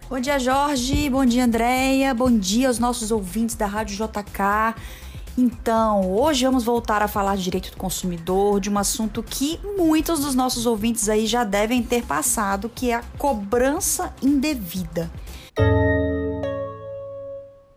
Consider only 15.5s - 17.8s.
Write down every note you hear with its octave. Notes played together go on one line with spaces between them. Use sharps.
E2 G#2 C#4 A4 D#5 A#6
C#5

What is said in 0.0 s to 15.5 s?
Bom dia, Jorge. Bom dia, Andréia. Bom dia aos nossos ouvintes da Rádio JK. Então, hoje vamos voltar a falar de direito do consumidor, de um assunto que muitos dos nossos ouvintes aí já devem ter passado, que é a cobrança indevida.